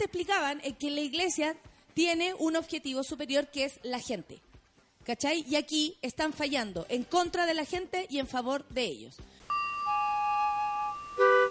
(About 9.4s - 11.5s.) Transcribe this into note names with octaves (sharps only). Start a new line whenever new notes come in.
D6
G#5
G4 B4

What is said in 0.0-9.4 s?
explicaban es que la iglesia tiene un objetivo superior que es la gente. ¿Cachai? Y aquí están fallando en contra de la gente y en favor de ellos.